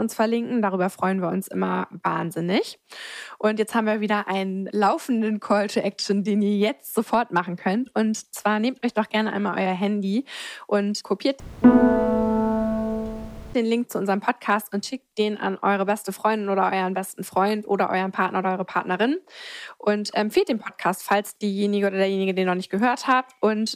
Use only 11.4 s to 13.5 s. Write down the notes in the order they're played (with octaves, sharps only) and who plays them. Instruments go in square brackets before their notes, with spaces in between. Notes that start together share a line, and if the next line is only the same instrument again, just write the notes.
[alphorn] A3 [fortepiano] B3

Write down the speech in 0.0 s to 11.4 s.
uns verlinken. Darüber freuen wir uns immer wahnsinnig. Und jetzt haben wir wieder einen laufenden Call to Action, den ihr jetzt sofort machen könnt. Und zwar nehmt euch doch gerne einmal euer Handy und kopiert